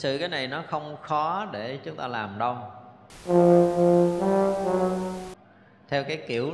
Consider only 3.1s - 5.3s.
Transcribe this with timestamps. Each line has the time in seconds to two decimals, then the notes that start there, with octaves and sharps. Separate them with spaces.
3.27 F3
3.73 F3
4.19 G3
4.64 F#3